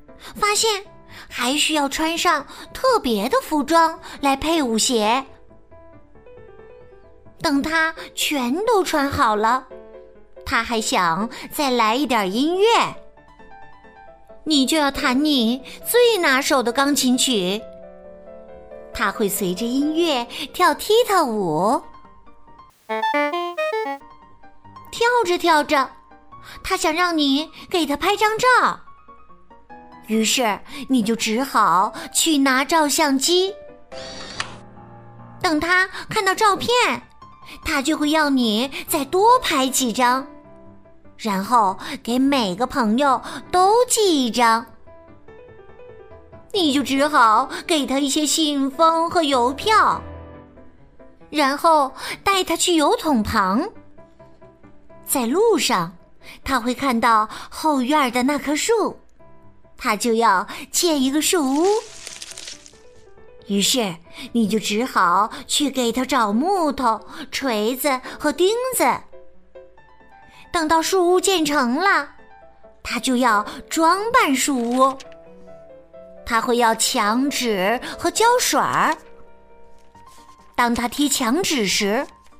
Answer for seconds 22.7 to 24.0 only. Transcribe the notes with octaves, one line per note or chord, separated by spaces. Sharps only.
A3
A5
D4
F4
D#5
A4
C#4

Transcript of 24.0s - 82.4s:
跳着跳着，他想让你给他拍张照，于是你就只好去拿照相机。等他看到照片，他就会要你再多拍几张，然后给每个朋友都寄一张。你就只好给他一些信封和邮票，然后带他去邮筒旁。在路上，他会看到后院的那棵树，他就要建一个树屋。于是，你就只好去给他找木头、锤子和钉子。等到树屋建成了，他就要装扮树屋。他会要墙纸和胶水儿。当他贴墙纸时，